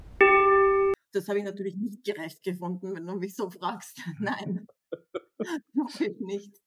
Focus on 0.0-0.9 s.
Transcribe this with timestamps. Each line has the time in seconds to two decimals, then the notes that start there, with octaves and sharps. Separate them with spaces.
0.21 G4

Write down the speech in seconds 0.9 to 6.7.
Das habe ich natürlich nicht gerecht gefunden, wenn du mich so fragst. Nein, ich nicht.